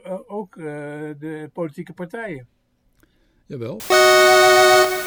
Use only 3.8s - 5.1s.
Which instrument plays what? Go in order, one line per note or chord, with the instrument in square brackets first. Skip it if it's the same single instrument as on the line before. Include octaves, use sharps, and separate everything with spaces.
[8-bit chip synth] F#4 D#5 F#5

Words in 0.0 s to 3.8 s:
uh, ook de politieke partijen. Jawel,